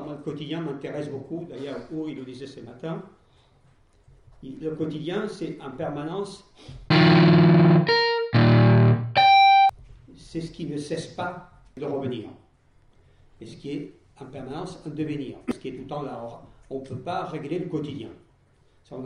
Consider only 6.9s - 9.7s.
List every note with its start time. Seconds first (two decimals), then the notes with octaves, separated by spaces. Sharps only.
6.91 D#3 F3
7.89 A#4
8.34 A#2 D#3
9.17 G5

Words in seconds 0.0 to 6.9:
moi, le quotidien m'intéresse beaucoup. D'ailleurs, où il le disait ce matin, le quotidien, c'est en permanence,